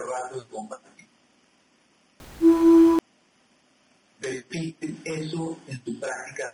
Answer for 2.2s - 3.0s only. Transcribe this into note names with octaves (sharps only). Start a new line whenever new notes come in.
E4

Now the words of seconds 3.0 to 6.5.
Repiten eso en tu práctica